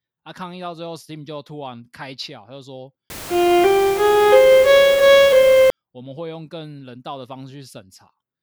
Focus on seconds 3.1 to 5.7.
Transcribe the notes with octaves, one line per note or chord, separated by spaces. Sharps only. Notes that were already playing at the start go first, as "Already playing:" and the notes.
F4
G4
G#4
C5
C#5
C#5
C5